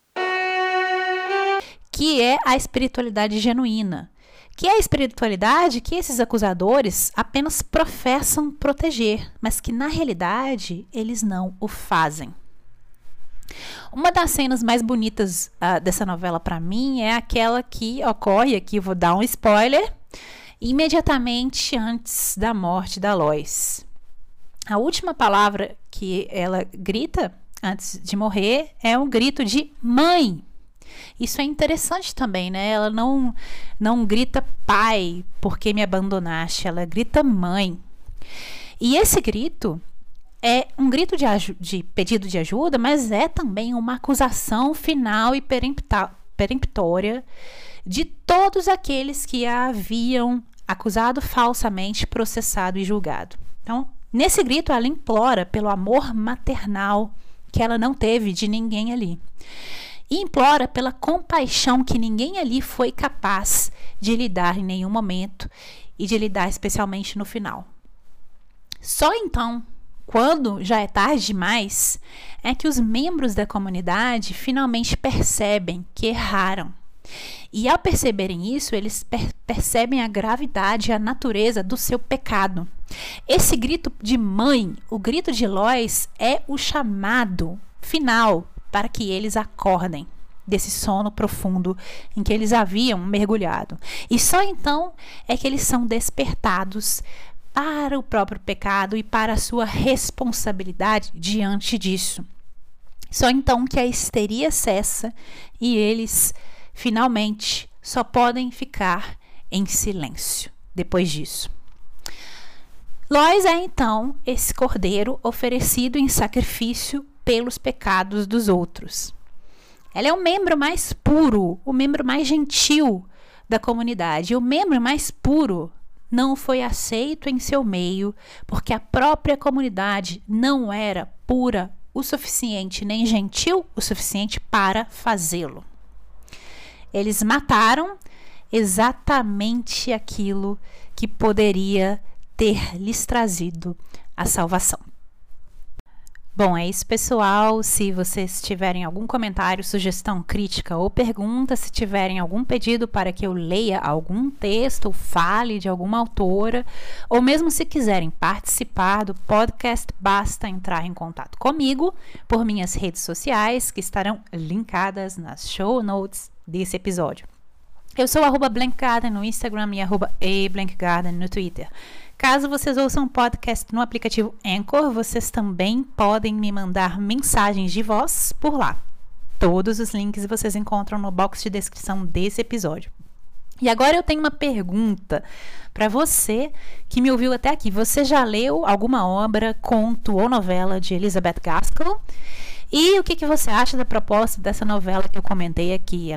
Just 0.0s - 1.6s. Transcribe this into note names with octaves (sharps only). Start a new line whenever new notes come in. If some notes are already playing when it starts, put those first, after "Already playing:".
F#4
G4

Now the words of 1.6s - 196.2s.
que é a espiritualidade genuína, que é a espiritualidade que esses acusadores apenas professam proteger, mas que na realidade eles não o fazem. Uma das cenas mais bonitas uh, dessa novela para mim é aquela que ocorre aqui, vou dar um spoiler, imediatamente antes da morte da Lois. A última palavra que ela grita antes de morrer é um grito de mãe. Isso é interessante também, né? Ela não, não grita pai porque me abandonaste, ela grita mãe. E esse grito é um grito de, de pedido de ajuda, mas é também uma acusação final e peremptória de todos aqueles que a haviam acusado falsamente, processado e julgado. Então, nesse grito, ela implora pelo amor maternal que ela não teve de ninguém ali e implora pela compaixão que ninguém ali foi capaz de lhe dar em nenhum momento e de lhe dar especialmente no final. Só então, quando já é tarde demais, é que os membros da comunidade finalmente percebem que erraram. E ao perceberem isso, eles per percebem a gravidade e a natureza do seu pecado. Esse grito de mãe, o grito de Lois, é o chamado final para que eles acordem desse sono profundo em que eles haviam mergulhado. E só então é que eles são despertados para o próprio pecado e para a sua responsabilidade diante disso. Só então que a histeria cessa e eles finalmente só podem ficar em silêncio depois disso. Lois é então esse cordeiro oferecido em sacrifício pelos pecados dos outros. Ela é o membro mais puro, o membro mais gentil da comunidade. O membro mais puro não foi aceito em seu meio, porque a própria comunidade não era pura o suficiente, nem gentil o suficiente para fazê-lo. Eles mataram exatamente aquilo que poderia ter lhes trazido a salvação. Bom, é isso, pessoal. Se vocês tiverem algum comentário, sugestão, crítica ou pergunta, se tiverem algum pedido para que eu leia algum texto fale de alguma autora, ou mesmo se quiserem participar do podcast, basta entrar em contato comigo por minhas redes sociais, que estarão linkadas nas show notes desse episódio. Eu sou arroba Garden no Instagram e arroba no Twitter. Caso vocês ouçam podcast no aplicativo Anchor, vocês também podem me mandar mensagens de voz por lá. Todos os links vocês encontram no box de descrição desse episódio. E agora eu tenho uma pergunta para você que me ouviu até aqui. Você já leu alguma obra, conto ou novela de Elizabeth Gaskell? E o que, que você acha da proposta dessa novela que eu comentei aqui, a